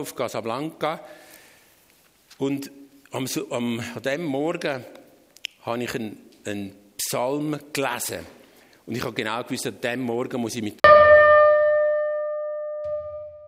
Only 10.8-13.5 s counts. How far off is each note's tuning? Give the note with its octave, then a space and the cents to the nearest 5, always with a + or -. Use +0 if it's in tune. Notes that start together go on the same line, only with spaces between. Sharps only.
D5 +40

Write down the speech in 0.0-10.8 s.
auf Casablanca. Und am, am, an diesem Morgen habe ich einen, einen Psalm gelesen. Und ich habe genau gewusst, an diesem Morgen muss ich mit